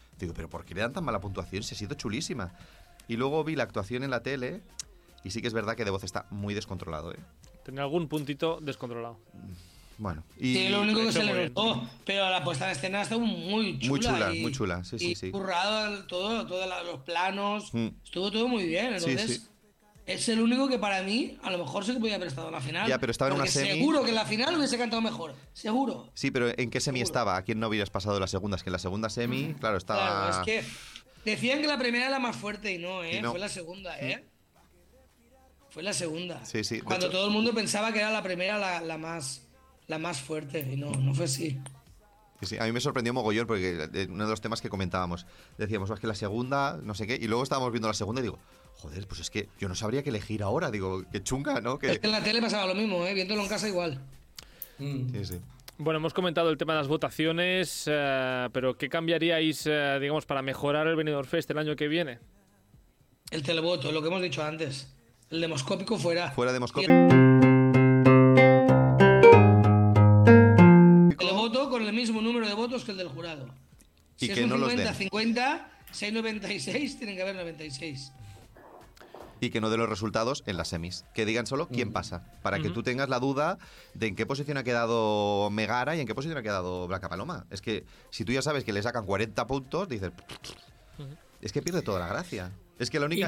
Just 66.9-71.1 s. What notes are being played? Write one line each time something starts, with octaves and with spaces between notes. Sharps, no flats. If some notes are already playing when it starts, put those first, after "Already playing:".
Already playing: F3 C4
C3
C3
C3
C3
C4
C2
G3
A#4
G#2 G#4
G#2
G#2
A#3
F3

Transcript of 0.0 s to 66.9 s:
Digo, pero ¿por qué le dan tan mala puntuación si ha sido chulísima? Y luego vi la actuación en la tele y sí que es verdad que de voz está muy descontrolado, ¿eh? Tenía algún puntito descontrolado. Bueno, y Sí, lo único que se muy le notó, pero la puesta en escena estuvo muy chula. Muy chula, y- muy chula, sí, sí, y sí. currado el- todo, todos los planos, Mm. estuvo todo muy bien. Sí, Entonces, sí. Es el único que para mí, a lo mejor sí que podía haber estado en la final. Ya, pero estaba en una semi. Seguro que en la final hubiese cantado mejor. Seguro. Sí, pero ¿en qué semi Seguro. estaba? ¿A quién no hubieras pasado la segunda? Es que en la segunda semi, claro, estaba... Claro, es que decían que la primera era la más fuerte y no, ¿eh? Y no. Fue la segunda, ¿eh? Fue la segunda. Sí, sí, Cuando hecho- todo el mundo pensaba que era la primera la, la más la más fuerte y no, no fue así. Sí, sí, a mí me sorprendió mogollón porque eh, uno de los temas que comentábamos, decíamos, "Oh, es que la segunda, no sé qué, y luego estábamos viendo la segunda y digo, joder, pues es que yo no sabría qué elegir ahora, digo, qué chunga, ¿no? Es Que... que en la tele pasaba lo mismo, ¿eh? Viéndolo en casa igual. Mm. Sí, sí. Bueno, hemos comentado el tema de las votaciones, eh, pero ¿qué cambiaríais, eh, digamos, para mejorar el Benidorm Fest el año que viene? El televoto, lo que hemos dicho antes. El demoscópico fuera. Fuera Y demoscópico.